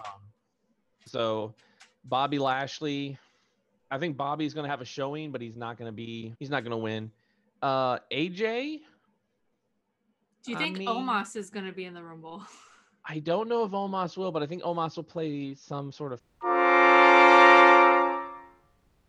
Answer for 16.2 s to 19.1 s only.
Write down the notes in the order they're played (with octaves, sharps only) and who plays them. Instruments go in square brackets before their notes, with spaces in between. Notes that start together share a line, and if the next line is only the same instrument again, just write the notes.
[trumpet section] C#4 F4 A4 C5 A#5 D6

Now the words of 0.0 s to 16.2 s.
Um, so Bobby Lashley, I think Bobby's going to have a showing, but he's not going to be he's not going to win. Uh, AJ, Do you I think mean- Omos is going to be in the Rumble? I don't know if Omos will, but I think Omos will play some sort of